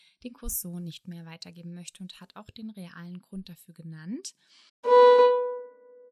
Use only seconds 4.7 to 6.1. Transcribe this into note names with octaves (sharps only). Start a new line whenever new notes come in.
B4